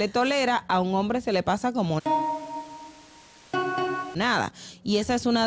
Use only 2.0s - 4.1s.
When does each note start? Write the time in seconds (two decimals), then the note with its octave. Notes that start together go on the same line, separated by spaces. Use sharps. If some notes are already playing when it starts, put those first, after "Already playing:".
2.06 D#4
3.54 F#4
3.78 F#4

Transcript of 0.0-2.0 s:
le tolera, a un hombre se le pasa como